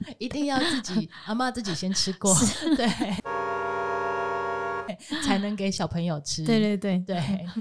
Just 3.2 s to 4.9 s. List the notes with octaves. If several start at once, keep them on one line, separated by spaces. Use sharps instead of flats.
G2 C#3 A#4 C#5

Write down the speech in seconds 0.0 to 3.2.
一定要自己阿妈自己先吃过，对，